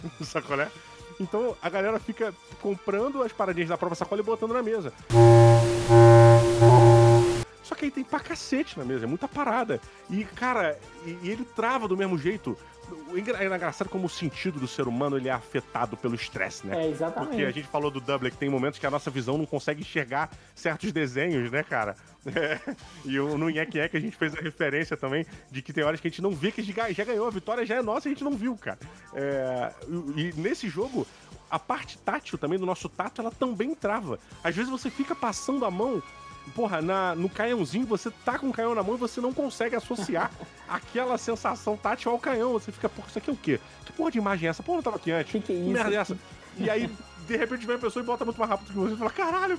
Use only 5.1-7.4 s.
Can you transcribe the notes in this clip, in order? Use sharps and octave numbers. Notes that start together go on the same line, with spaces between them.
A#2
A#2
A#2
B2
A#2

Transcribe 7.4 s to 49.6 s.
Só que aí tem pra cacete na mesa, é muita parada. E, cara, e, e ele trava do mesmo jeito. É engraçado como o sentido do ser humano ele é afetado pelo estresse, né? É, exatamente. Porque a gente falou do Double que tem momentos que a nossa visão não consegue enxergar certos desenhos, né, cara? É. E no Nhek Nhek a gente fez a referência também de que tem horas que a gente não vê que a gente já ganhou, a vitória já é nossa e a gente não viu, cara. É, e nesse jogo, a parte tátil também do nosso tato, ela também trava. Às vezes você fica passando a mão porra, na, no canhãozinho, você tá com o canhão na mão e você não consegue associar aquela sensação tátil ao canhão. Você fica, porra, isso aqui é o quê? Que porra de imagem é essa? Porra, não tava aqui antes. Que que é isso? merda é essa? E aí, de repente, vem a pessoa e bota muito mais rápido que você e fala, caralho,